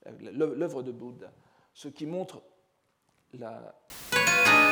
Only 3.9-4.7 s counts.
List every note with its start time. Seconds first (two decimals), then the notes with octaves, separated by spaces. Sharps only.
4.12 B4 C#5
4.27 F4 D#7
4.45 D4 D#4 G#4